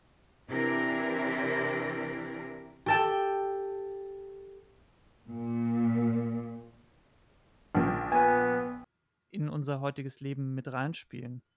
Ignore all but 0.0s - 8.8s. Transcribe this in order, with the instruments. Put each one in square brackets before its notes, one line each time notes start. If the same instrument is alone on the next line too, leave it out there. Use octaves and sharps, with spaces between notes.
[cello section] C3 E3 C4 D4 E4 A#4
[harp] G4 A4 G5
[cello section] A#2
[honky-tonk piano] A#1 F3
[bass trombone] B3 [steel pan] G#5